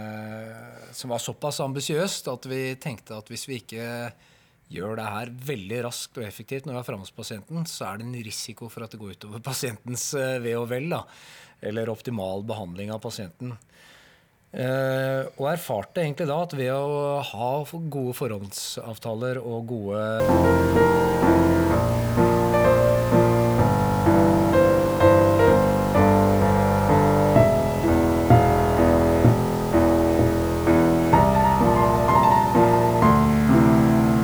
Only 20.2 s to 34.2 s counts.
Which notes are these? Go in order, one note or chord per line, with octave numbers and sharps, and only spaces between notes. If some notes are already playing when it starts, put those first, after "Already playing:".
Already playing: F1 C5
F2 E3
A#4
F1 A#4
F2 E3
A#1
A#2 F3
D5
A#1 C5
A#2 F3
G1
G2 E3
G1 C5
G2 E3 C5
A#4
G1 C5
G2 D3 D5
G1
G2 D3
E1 E5
E2 E3
E1 F5
E2 E3
E1
E2 E3
E1
E2 E3
C2 A#5
A5
A#5
A#2 F3
C6
C2 C6
A#5
A5
A#5
A#2 F3
D2 C6
C3 E3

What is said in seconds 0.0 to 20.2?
som var såpass ambisiøst at vi tenkte at hvis vi ikke gjør det her veldig raskt og effektivt når vi er framme hos pasienten, så er det en risiko for at det går utover pasientens eh, ve og vel. Da, eller optimal behandling av pasienten. Eh, og erfarte egentlig da at ved å ha gode forhåndsavtaler og gode